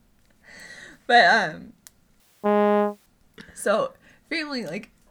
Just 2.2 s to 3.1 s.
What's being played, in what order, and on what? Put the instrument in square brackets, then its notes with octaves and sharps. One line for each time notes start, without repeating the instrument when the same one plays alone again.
[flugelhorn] G#3